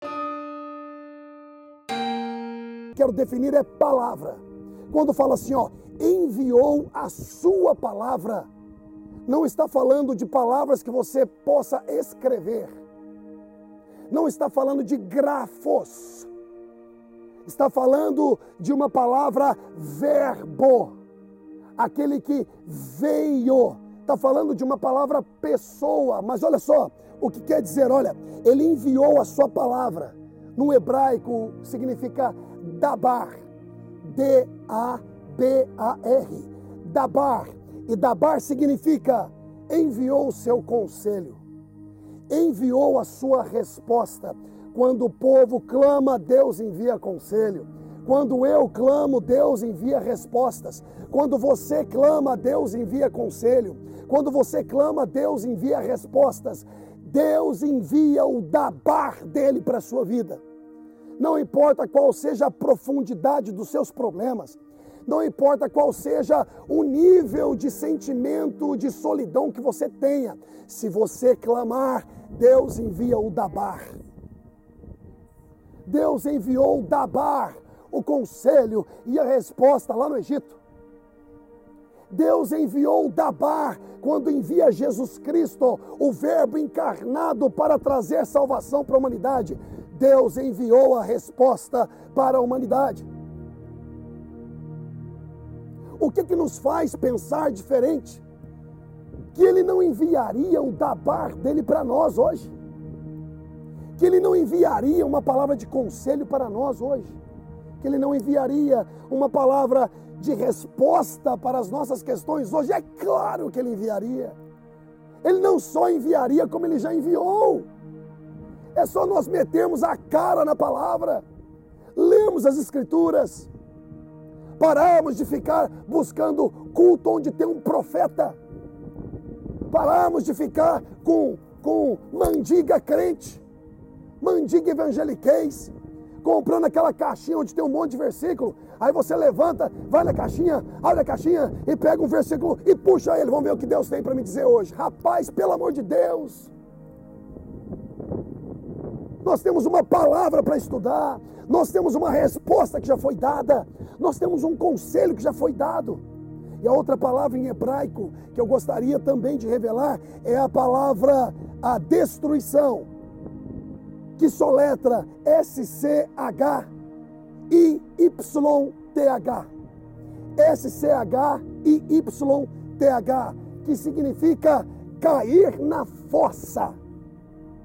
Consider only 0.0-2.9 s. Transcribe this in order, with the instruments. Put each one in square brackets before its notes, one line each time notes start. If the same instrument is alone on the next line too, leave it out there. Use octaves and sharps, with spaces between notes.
[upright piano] D4 D#6
[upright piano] A#3 [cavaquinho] G5